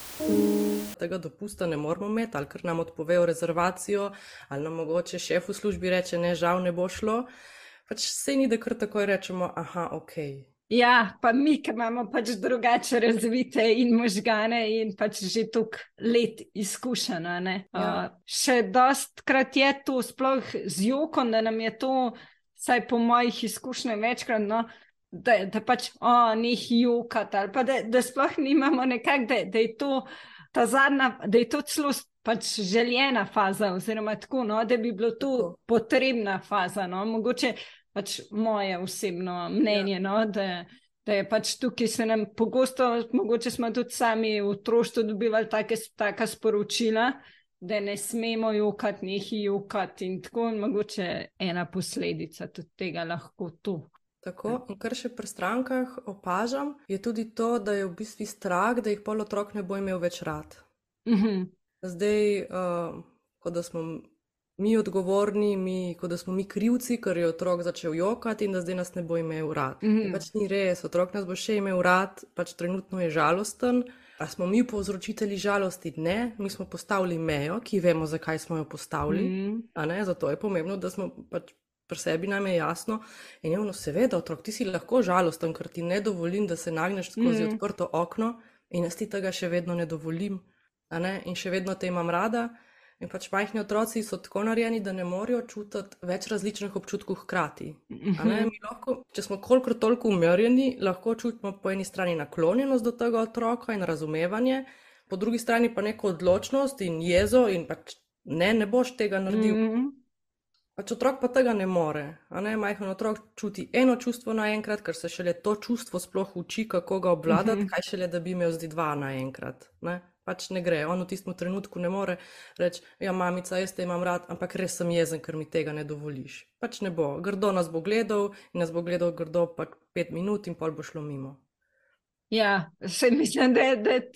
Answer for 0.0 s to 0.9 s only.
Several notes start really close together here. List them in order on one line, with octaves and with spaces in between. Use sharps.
D#4 A#4 G#3 D4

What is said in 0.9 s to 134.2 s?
tega dopusta ne moramo imeti, ali ker nam odpovejo rezervacijo, ali nam mogoče šef v službi reče, ne, žal ne bo šlo pač se ni, da kar tako rečemo, aha, ok. Ja, pa mi, ki imamo pač drugače razvite in možgane, in pač že tukaj let izkušeno. Ja. Uh, še dostkrat je to, sploh z jokom, da nam je to, vsaj po mojih izkušnjah, večkrat, no, da, da pač o, njih jokati, ali pa da, da sploh nimamo nekako, da, da je to ta zadnja, da je to celo pač željena faza, oziroma tako, no, da bi bilo to potrebna faza. No, mogoče pač moje osebno mnenje, ja. no, da, da je pač tukaj se nam pogosto, mogoče smo tudi sami v otroštvu dobivali take, taka sporočila. Da ne smemo jokati, nehi jokati, in tako je mogoče ena posledica tudi tega, lahko to. Tako, in kar še pri strankah opažam, je tudi to, da je v bistvu strah, da jih pol otrok ne bo imel več rad. Mm -hmm. Zdaj, uh, ko da smo mi odgovorni, mi, ko da smo mi krivci, ker je otrok začel jokati in da zdaj nas ne bo imel rad. Mm -hmm. Pač ni res, otrok nas bo še imel rad, pač trenutno je žalosten. A smo mi povzročitelji žalosti? Ne, mi smo postavili mejo, ki vemo, zakaj smo jo postavili. Mm -hmm. Zato je pomembno, da smo pač pri sebi nam je jasno. In je ono, seveda, otrok, ti si lahko žalosten, ker ti ne dovolim, da se nagneš skozi mm -hmm. odprto okno in jaz ti tega še vedno ne dovolim in še vedno te imam rada. In pač majhni otroci so tako narejeni, da ne morejo čutiti več različnih občutkov hkrati. Lahko, če smo kolikor toliko umirjeni, lahko čutimo po eni strani naklonjenost do tega otroka in razumevanje, po drugi strani pa neko odločnost in jezo, in pač ne, ne boš tega naredil. Mm -hmm. Pač otrok pa tega ne more. Ne? Majhen otrok čuti eno čustvo naenkrat, ker se šele to čustvo sploh uči, kako ga obvladati, mm -hmm. kaj šele, da bi imel zdaj dva naenkrat pač ne gre. On v tistem trenutku ne more reči: Ja, mamica, jaz te imam rad, ampak res sem jezen, ker mi tega ne dovoliš. Pač ne bo. Grdo nas bo gledal in nas bo gledal grdo pa pet minut in pol bo šlo mimo. Ja, še mislim, da, da